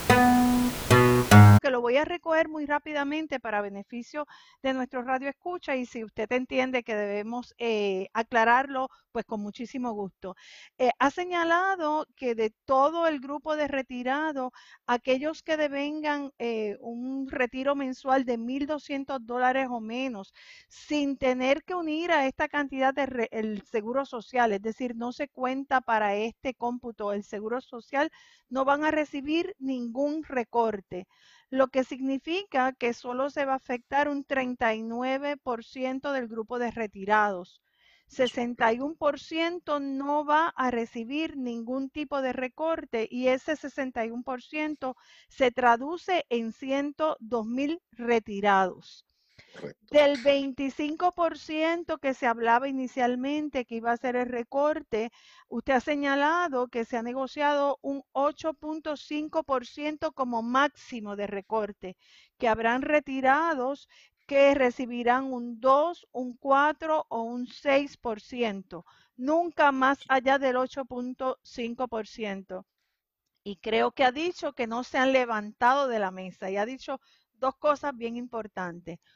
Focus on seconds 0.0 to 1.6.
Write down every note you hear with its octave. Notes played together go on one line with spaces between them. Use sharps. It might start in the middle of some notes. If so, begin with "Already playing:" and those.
B3
B2
G#2